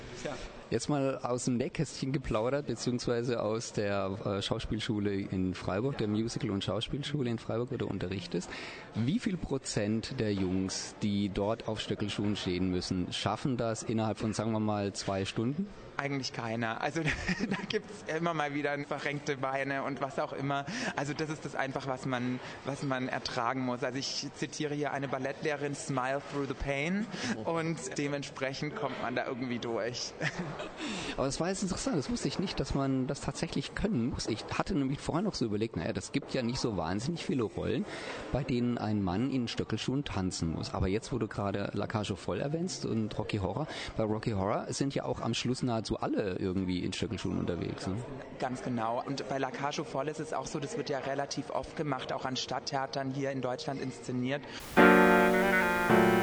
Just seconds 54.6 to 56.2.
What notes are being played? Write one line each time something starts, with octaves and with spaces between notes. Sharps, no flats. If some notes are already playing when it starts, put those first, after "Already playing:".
F3 F#3 A#3 D4 F4
F#3
G3
F#3
F3
A#2 F#3 G3 A3